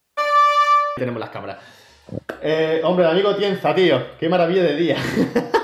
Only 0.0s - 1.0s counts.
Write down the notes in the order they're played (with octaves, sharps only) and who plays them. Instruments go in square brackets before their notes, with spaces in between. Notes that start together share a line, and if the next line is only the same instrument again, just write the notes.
[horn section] D5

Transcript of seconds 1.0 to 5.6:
tenemos las cámaras. Eh, hombre, amigo Atienza, tío. Qué maravilla de día.